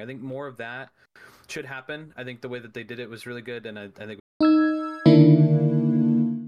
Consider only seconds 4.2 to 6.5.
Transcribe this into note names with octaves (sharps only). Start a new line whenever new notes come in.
D#4 E6 G#6
D3 D#3 A#3 D4 E4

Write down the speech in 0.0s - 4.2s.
I think more of that should happen. I think the way that they did it was really good, and I, I think